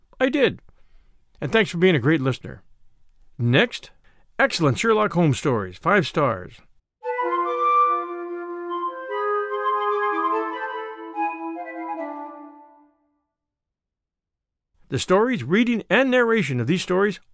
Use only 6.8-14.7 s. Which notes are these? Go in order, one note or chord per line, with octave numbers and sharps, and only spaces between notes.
B4 A5
B5
F4
C6
B4 D6
B4
F4
F4
F4
F4
E4 C6
C5
G#4 B5
C5
G#4 C6
C6
G#4
C6
G#4 D6
C6
E4 D6
C6
A4 A5
C5 B5
A5
B5
A4
E4
E4 G#5
E4
C5 F5
E5
E4 F5
G#5
D4 E5